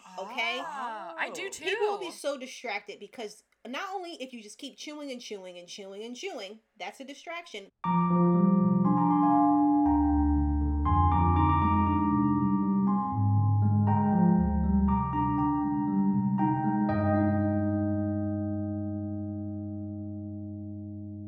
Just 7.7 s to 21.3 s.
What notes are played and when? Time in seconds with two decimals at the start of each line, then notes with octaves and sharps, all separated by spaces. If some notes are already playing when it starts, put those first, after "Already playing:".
7.84 F3 A#5 D6
8.10 F3
8.34 G3
8.60 C3
8.85 D4 G#5 C6
8.97 A#5 D6
9.10 D4 G#5 C6
9.23 F5 G#5
9.35 D4
9.61 D4
9.85 D2 G5 A#5
10.11 D2
10.36 D3
10.61 D3
10.86 F2 G#5 C6
11.11 F2 A#5 D6
11.36 D#4 A#5 D6
11.49 A#5 D6
11.62 G#3 A#5 D6
11.74 A#5 D6
11.86 D4 A#5 D6
12.12 C3
12.37 G3
12.62 G3
12.86 C4 G#5 C6
13.12 G#2
13.37 D3
13.62 G#3
13.87 G#3 G5 A#5
14.13 F3
14.38 D2
14.63 G3
14.88 C3 A#5 D6
15.13 D4 A#5 D6
15.38 D3 G5 A#5
15.63 G#3
15.88 G3
16.13 C3
16.38 D#4 G5 A#5
16.64 G#3
16.89 G2 D#5 G5
17.14 D#4